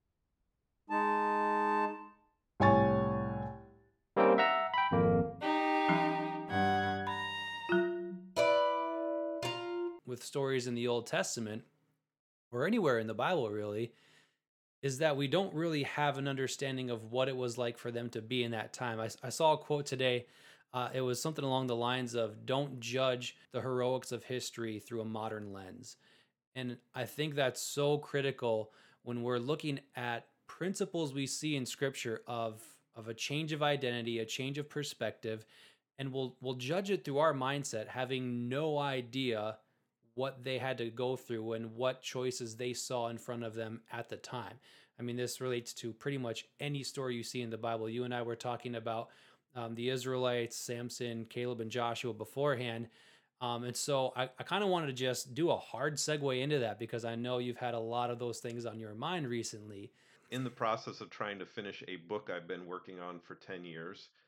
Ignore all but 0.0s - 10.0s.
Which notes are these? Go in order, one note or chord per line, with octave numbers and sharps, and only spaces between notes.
G#3 D#4 A5
C2 A2 C#5 G#5 C#6 A6
G3 A#3 C4 C#4 D#4 G5
E5 F#5 A#5 E6
G5 B5
G#1 F2 A#3
D#4 G4
E3 F#3 C#4
G2 F#5 G#6
A#5 B5
F#3 F4
E4 B4 D5
F4 A#5